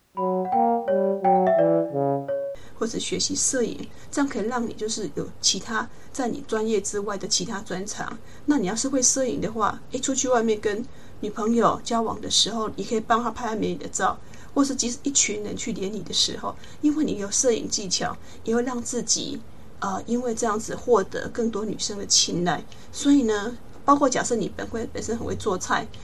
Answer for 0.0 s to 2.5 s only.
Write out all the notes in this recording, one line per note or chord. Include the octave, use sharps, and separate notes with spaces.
F#3 B5
F#5
A#3 G5
G3 C#5
F#3 G5
F#5
E5
E3 D5
C#3
C#5